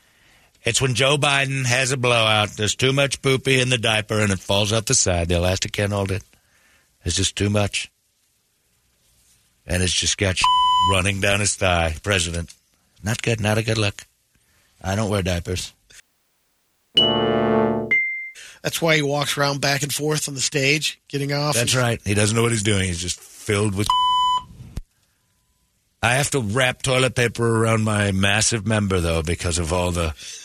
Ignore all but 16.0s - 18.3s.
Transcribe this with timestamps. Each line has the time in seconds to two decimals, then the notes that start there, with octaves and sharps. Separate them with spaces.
16.97 D2 A#2 A3 F#7
17.91 C7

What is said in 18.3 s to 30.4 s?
That's why he walks around back and forth on the stage, getting off. That's right. He doesn't know what he's doing. He's just filled with. I have to wrap toilet paper around my massive member, though, because of all the